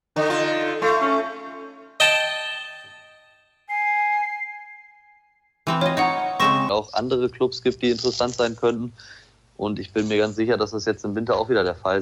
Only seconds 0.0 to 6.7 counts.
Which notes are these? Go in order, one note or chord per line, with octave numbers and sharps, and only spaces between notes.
D3 D#4
D3 F4
A3 F4
C#4
D#5 G5 A5
G#5 C7
E3 C4 G5
F4 C#5 D#5
D#4 C#5 D#5 F#5 A#5
C#3 G#3 C4 C#6 A#6 E7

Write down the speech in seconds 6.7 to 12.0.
auch andere Clubs gibt, die interessant sein könnten. Und ich bin mir ganz sicher, dass das jetzt im Winter auch wieder der Fall